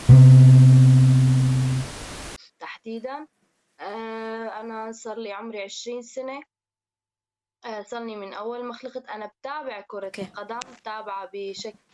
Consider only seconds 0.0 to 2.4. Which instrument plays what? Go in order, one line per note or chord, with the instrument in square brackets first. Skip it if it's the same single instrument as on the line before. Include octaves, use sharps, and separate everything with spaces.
[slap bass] C3 B3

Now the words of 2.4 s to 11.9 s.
تحديدا. أنا صار لي عمري عشرين سنة. آه، صارني من أول ما خلقت أنا بتابع كرة okay. القدم بتابعها بشكل